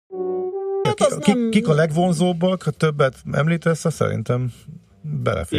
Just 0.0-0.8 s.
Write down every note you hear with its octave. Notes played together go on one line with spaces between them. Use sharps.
G2 F#3 F#4
G4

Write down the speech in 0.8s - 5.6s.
hát ki, nem... kik a legvonzóbbak, ha többet említesz, szerintem belefér,